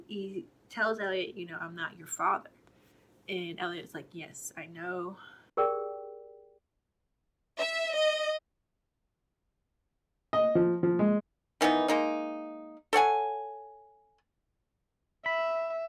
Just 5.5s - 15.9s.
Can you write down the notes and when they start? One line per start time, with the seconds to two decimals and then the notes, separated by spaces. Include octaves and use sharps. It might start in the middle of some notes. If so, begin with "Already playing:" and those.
5.57 G4 G#4 A#4 B4 D5 G5
7.61 E5
7.95 D#5
10.33 D#5
10.55 F3
10.83 F3
10.99 G#3
11.61 D#3 E3 B3 D#4
11.88 G#3 A#3 D#4
12.93 A4 C#5 F#5 G#5
15.26 E5 B5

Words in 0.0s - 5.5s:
he tells Elliot, you know, I'm not your father, and Elliot's like, yes, I know,